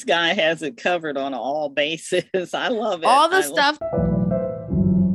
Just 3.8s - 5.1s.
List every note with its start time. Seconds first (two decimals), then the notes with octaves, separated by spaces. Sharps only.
3.81 E5
3.92 B1 A2 E3 B4 D5
4.31 C5 E5
4.68 G1 F#2 E3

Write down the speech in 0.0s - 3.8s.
guy has it covered on all bases. I love it. All the I stuff